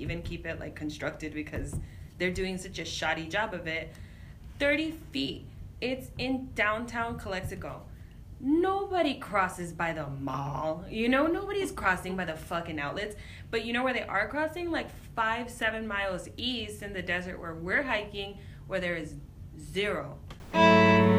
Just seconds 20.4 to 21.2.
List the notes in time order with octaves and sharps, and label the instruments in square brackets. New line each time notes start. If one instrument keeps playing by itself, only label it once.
[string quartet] G#2 F#3 A3 E4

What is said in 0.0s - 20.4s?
even keep it like constructed because they're doing such a shoddy job of it. 30 feet It's in downtown Calexico. Nobody crosses by the mall. You know, nobody's crossing by the fucking outlets. But you know where they are crossing? Like five, seven miles east in the desert where we're hiking, where there is zero.